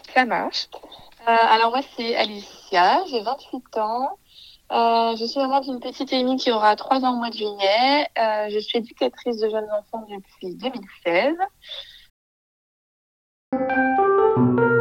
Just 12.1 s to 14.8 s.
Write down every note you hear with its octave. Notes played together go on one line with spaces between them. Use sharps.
C4
G5
G4
A4
B2
A#4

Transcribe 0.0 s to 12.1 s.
Ça marche. Euh, alors, moi, c'est Alicia. J'ai 28 ans. Euh, je suis maman d'une petite Amy qui aura 3 ans au mois de juillet. Euh, je suis éducatrice de jeunes enfants depuis 2016.